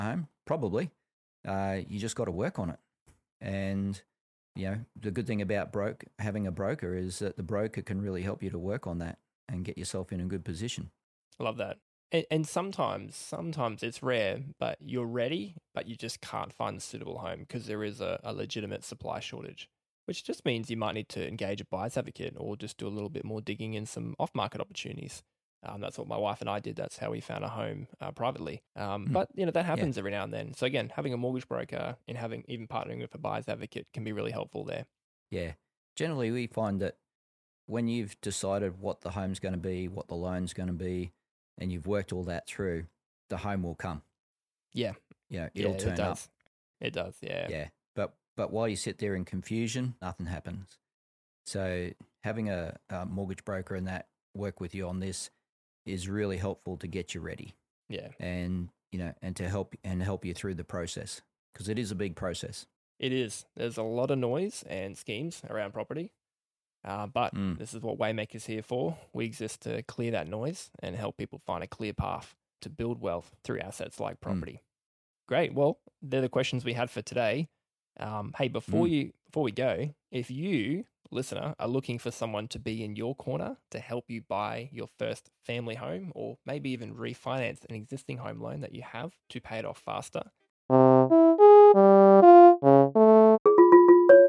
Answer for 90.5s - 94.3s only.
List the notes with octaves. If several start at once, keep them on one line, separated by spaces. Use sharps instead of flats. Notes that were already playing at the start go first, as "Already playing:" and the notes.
C3
E4
G#4
G3
F4
C#3
A3
G#4
F4
F4
F4
C#5